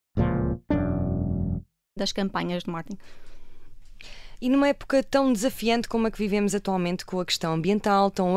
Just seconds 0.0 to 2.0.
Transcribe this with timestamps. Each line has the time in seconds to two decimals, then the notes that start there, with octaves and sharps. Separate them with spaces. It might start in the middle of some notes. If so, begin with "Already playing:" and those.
0.17 D1 C#2 A#2 F3
0.70 E1 F#2 D4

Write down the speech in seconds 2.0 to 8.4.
das campanhas de marketing. E numa época tão desafiante como a que vivemos atualmente com a questão ambiental, tão